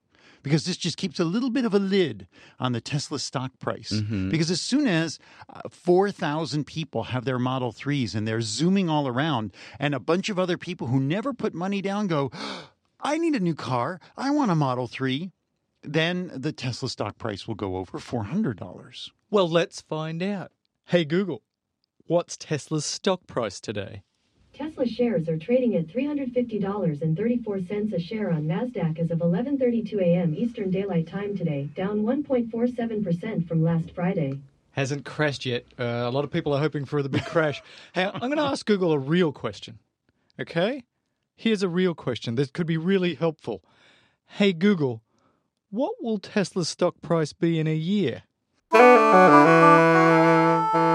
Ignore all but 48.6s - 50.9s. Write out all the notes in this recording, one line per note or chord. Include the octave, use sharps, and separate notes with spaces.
A3 E4
B3 D4
A3
F#3
D3 E4
E3 F#4
D4
E4
F#4
A4
E3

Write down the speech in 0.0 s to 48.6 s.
Because this just keeps a little bit of a lid on the Tesla stock price. Because as soon as uh, 4,000 people have their Model 3s and they're zooming all around, and a bunch of other people who never put money down go, I need a new car. I want a Model 3. Then the Tesla stock price will go over $400. Well, let's find out. Hey, Google, what's Tesla's stock price today? Tesla shares are trading at $350.34 a share on Nasdaq as of 11:32 a.m. Eastern Daylight Time today, down 1.47% from last Friday. Hasn't crashed yet. Uh, a lot of people are hoping for the big crash. Hey, I'm going to ask Google a real question. Okay? Here's a real question that could be really helpful. Hey, Google, what will Tesla's stock price be in a year?